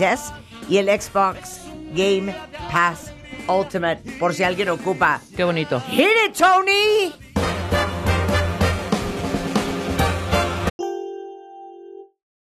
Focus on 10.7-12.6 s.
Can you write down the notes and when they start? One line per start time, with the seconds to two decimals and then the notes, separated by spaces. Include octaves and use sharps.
10.79 F4 G4 A4 G5